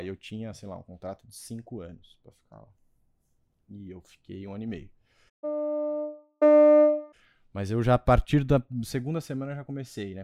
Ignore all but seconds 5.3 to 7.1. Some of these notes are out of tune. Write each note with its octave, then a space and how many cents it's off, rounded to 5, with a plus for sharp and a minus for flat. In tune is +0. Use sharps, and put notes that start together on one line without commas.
D4 +35
D4 +40